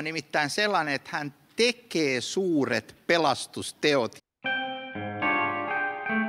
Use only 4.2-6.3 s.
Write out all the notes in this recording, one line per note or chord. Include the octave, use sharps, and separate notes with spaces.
C4 G5
G#2
D4 F4 G4 C#5
G#4 G5
A3 G5